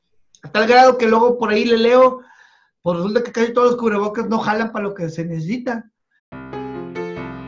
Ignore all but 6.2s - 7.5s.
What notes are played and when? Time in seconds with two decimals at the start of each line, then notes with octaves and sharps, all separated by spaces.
6.32 C2
6.52 C3 G#4
6.74 F3
6.95 F3 A4
7.16 C2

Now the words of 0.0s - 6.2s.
A tal grado que luego por ahí le leo, pues resulta que casi todos los cubrebocas no jalan para lo que se necesita.